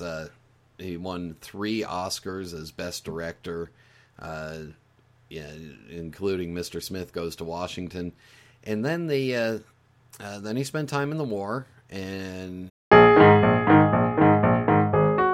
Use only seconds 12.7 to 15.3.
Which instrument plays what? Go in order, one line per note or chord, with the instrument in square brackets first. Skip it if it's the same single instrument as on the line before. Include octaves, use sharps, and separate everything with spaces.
[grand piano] A#1 G#4
G#2 D#3
A#1
G#2 D#3
A#1
G#2 D#3
A#1
G#2 D#3
G#1 G#4
F#4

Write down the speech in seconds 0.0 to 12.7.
uh, he won three Oscars as best director, uh, yeah, including Mr. Smith Goes to Washington, and then the uh, then he spent time in the war. And